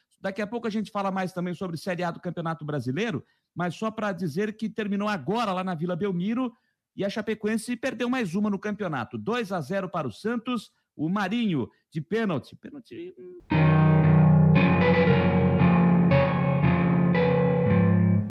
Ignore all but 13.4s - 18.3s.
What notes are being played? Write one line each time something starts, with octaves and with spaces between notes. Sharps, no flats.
F#2 D#3 D#4
F#2 D#3
F#2 C#3 F3 C#4
B4
B4
F#2 C#3 F3 A#4
F2 C#3 F3
F2 C#3 C#5
F2 C#3 F3
F2 C#3 B4
G#2 F3